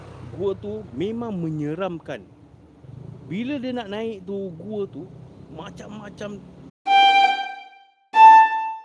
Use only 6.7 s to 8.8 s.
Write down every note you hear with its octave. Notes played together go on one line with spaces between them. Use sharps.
G5
A5